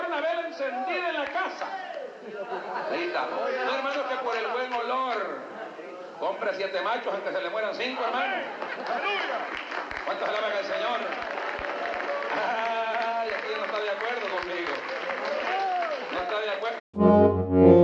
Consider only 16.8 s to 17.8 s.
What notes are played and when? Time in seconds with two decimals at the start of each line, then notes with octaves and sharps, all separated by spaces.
16.96 F#2 G#3
17.13 F#2
17.29 F#2
17.44 F#2
17.61 F3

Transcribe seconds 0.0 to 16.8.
una vela encendida en la casa. No, hermanos, que por el buen olor, compre siete machos aunque se le mueran cinco, hermanos. ¿Cuántos alaban al Señor? Ay, aquí no está de acuerdo conmigo. No está de acuerdo.